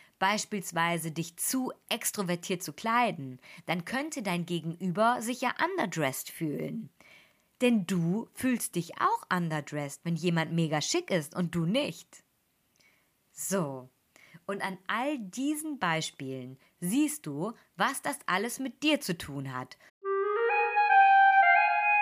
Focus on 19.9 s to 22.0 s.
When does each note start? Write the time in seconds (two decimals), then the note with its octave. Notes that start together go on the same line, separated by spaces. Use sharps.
20.04 G4
20.23 G#4
20.36 A#4
20.50 G#5
20.76 G#5
20.89 G5
21.32 G5
21.42 F5
21.56 G#5
21.69 G#5